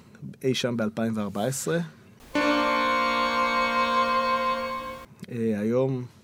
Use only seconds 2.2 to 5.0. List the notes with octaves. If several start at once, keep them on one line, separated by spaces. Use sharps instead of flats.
A#3 D4 C5 C#6